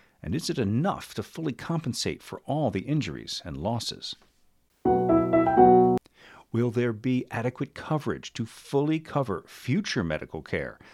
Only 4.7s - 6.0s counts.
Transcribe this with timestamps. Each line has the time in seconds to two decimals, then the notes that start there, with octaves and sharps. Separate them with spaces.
4.85 B2 F#3 B3 F#4 F#5
5.09 E4 E5
5.33 E4 E5
5.46 G5
5.57 B2 F#3 B3 F#4 F#5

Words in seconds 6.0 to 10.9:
Will there be adequate coverage to fully cover future medical care,